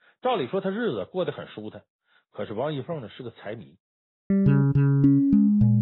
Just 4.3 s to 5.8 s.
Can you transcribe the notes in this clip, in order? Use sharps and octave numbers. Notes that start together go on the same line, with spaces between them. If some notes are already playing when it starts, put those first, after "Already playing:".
Already playing: G3
C#3
C#3
C#4
G#3
A#2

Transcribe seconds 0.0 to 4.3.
照理说他日子过得很舒坦。可是王熙凤呢是个财迷，